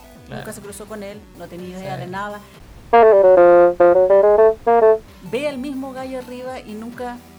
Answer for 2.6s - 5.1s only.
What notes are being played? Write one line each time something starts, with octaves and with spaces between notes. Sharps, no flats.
A#3
A3
G3
F#3
F3
F3
F#3
G3
G#3
A3
A#3
A3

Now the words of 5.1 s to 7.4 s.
Ve al mismo gallo arriba y nunca,